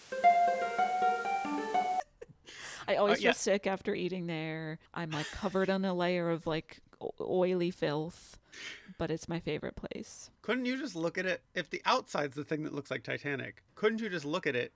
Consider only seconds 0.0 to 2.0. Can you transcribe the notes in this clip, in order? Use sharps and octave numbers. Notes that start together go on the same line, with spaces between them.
C5
F5
C5
A#4
F#5
A#4
G5
D4
A4
F#5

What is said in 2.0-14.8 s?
I always Uh, yeah. feel sick after eating there. I'm like covered in a layer of like oily filth, but it's my favorite place. Couldn't you just look at it? If the outside's the thing that looks like Titanic, couldn't you just look at it